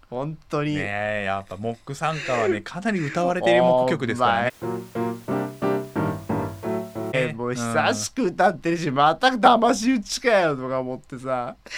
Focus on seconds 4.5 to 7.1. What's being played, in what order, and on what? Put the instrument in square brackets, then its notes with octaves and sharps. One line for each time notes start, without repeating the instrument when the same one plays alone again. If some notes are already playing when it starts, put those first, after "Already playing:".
[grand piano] A#2 F#3 A#3
A#2 F#3 A#3
C3 G3 A#3 D4 G4
C3 G3 A#3 D4 G4
A1 G2 D#3 G3 A#3
A1 G2 D#3 G3 A#3
A2 F#3 A3
A2 F#3